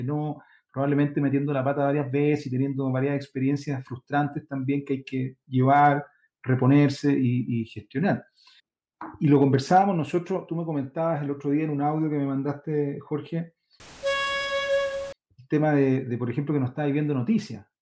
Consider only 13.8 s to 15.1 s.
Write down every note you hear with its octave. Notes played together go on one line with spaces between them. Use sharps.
C#5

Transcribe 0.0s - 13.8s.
no. Probablemente metiendo la pata varias veces y teniendo varias experiencias frustrantes también que hay que llevar, reponerse y, gestionar. Y lo conversábamos nosotros, tú me comentabas el otro día en un audio que me mandaste, Jorge,